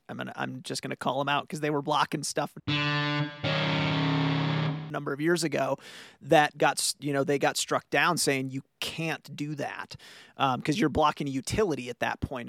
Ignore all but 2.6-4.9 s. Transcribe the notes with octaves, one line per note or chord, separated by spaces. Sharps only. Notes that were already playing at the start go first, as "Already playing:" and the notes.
D3
D#3 C#4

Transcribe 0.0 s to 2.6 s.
I'm gonna, I'm just going to call them out because they were blocking stuff a